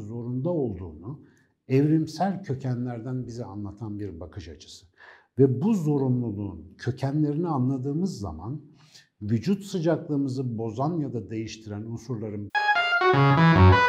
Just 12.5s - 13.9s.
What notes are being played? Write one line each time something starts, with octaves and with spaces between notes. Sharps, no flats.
G#5
F5
F#4
C#3
E3
F#2
B4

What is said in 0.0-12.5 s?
zorunda olduğunu evrimsel kökenlerden bize anlatan bir bakış açısı. Ve bu zorunluluğun kökenlerini anladığımız zaman vücut sıcaklığımızı bozan ya da değiştiren unsurların